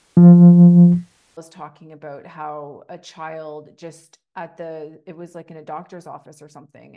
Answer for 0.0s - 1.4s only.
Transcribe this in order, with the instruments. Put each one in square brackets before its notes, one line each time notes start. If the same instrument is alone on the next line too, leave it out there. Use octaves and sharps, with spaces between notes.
[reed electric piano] F3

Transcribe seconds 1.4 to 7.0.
is talking about how a child just at the, it was like in a doctor's office or something,